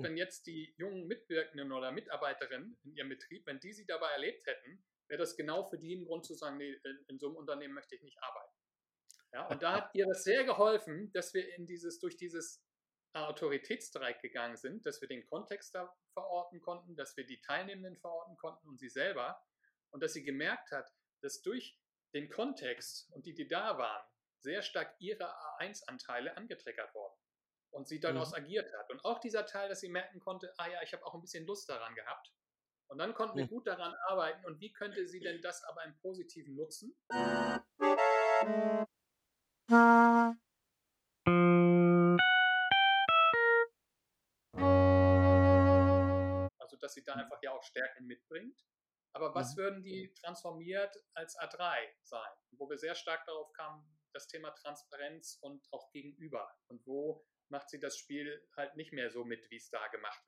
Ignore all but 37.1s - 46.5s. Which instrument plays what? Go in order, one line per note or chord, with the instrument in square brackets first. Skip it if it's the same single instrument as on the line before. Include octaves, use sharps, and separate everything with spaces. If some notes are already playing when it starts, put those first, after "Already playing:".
[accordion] D2 A#2 B3 A#5 F#6 G6
D4 G4 G#4 C#5
A4 C#5 E5 F5 A5 A#5
G#3 A3
[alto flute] A#3
[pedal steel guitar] F3
F#5
G5
E5
A#4
[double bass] F#2 C#4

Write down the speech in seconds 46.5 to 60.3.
Also, dass sie da mhm. einfach ja auch Stärken mitbringt. Aber was mhm. würden die transformiert als A3 sein? Wo wir sehr stark darauf kamen, das Thema Transparenz und auch Gegenüber. Und wo macht sie das Spiel halt nicht mehr so mit, wie es da gemacht